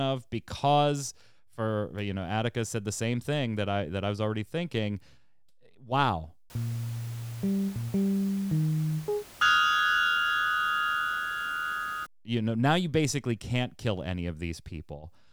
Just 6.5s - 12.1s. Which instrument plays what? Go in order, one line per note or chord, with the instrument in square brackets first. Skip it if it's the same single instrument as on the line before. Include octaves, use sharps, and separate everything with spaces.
[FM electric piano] A#2
G3
A#2
G3
D#3
G#4
[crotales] D#6 F6 F#6 G#6 F7